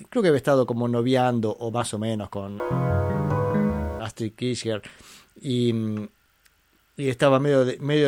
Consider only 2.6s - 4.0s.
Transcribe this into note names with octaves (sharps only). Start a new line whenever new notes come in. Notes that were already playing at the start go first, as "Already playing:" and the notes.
Already playing: D#4 F4 G#4 B4 C#5
C3 F3
F#2
D3 G3
G#2 B4 C#5
D#3 G#3
D#2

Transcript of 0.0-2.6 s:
creo que había estado como noviando o más o menos con